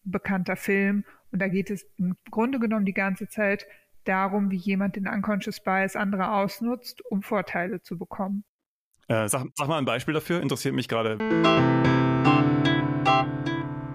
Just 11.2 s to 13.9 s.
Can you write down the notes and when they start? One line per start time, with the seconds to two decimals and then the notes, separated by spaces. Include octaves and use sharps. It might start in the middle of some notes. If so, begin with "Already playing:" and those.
Already playing: A3
11.30 E3
11.44 G4 E5 C6
11.57 C3
11.84 C3 E4
12.25 D3 G4 E5 C6
12.65 E4
13.06 G4 E5 C6
13.46 E4